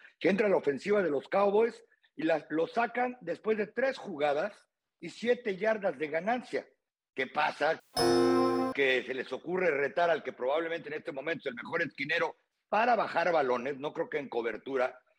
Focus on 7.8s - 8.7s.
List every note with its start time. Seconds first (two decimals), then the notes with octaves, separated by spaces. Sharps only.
7.97 A#2 C4 F#5